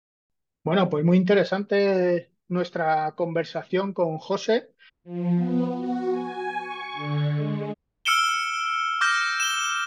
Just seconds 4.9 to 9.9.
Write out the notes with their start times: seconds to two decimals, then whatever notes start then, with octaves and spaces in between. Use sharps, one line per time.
5.04 F3
5.35 B3
5.76 F#4
6.11 G#5
6.56 C#6
6.93 D3
7.36 G#3
8.05 E6 F6 C#7 D7 E7 G7
9.01 D6 F6 G6 A#6
9.40 E7 G7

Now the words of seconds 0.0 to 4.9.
Bueno, pues muy interesante nuestra conversación con José.